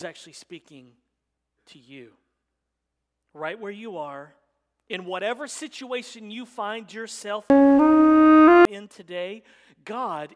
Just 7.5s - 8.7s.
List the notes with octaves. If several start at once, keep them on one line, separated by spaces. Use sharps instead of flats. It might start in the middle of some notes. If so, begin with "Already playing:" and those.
Already playing: C#4
D#4
F4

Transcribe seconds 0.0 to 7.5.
actually speaking to you right where you are, in whatever situation you find yourself